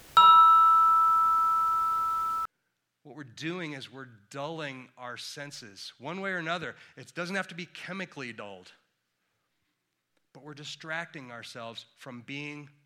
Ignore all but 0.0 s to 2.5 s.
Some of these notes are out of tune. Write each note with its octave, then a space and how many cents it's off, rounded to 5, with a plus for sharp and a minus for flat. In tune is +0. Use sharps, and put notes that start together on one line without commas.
B5 -35 E6 +0